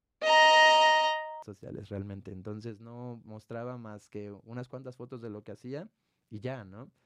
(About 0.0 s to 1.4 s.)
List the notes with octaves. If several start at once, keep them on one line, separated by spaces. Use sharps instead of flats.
D#5 A#5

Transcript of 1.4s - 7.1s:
sociales realmente. Entonces no mostraba más que unas cuantas fotos de lo que hacía y ya, ¿no?